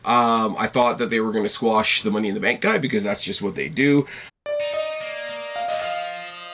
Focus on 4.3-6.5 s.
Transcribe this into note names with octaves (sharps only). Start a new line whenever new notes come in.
D5
D#4
D#4 D#5
A#3
A#3
F5
D#5
F3 F5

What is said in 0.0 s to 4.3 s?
Um, i thought that they were going to squash the money in the bank guy because that's just what they do.